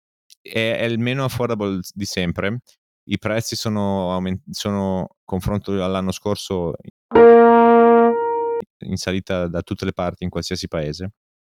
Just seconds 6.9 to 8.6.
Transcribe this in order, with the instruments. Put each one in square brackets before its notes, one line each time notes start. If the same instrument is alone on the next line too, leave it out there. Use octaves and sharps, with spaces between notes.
[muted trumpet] A#3 [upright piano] A#4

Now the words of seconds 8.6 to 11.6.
in salita da tutte le parti in qualsiasi paese.